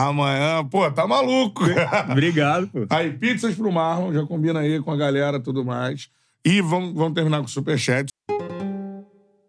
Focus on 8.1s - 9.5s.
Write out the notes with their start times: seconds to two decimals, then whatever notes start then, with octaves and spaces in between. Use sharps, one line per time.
8.29 G#4
8.39 F3
8.49 F3
8.60 G3